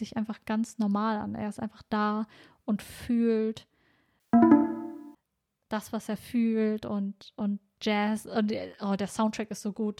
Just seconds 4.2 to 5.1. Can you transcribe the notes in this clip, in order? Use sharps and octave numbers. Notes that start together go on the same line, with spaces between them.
A#3
E4
D4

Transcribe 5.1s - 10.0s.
das, was er fühlt und, und Jazz und oh, der Soundtrack ist so gut.